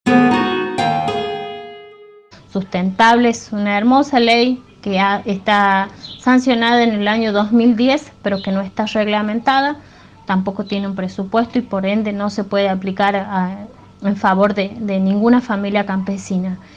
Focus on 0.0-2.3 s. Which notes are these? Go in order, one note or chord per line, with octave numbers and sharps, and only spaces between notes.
D#2 B3 G#4 A#4 C5
D#4 F#4
D#2 F5 G5
G#4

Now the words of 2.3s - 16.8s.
sustentable. Es una hermosa ley que está sancionada en el año 2010, pero que no está reglamentada, tampoco tiene un presupuesto y por ende no se puede aplicar a, en favor de, ninguna familia campesina.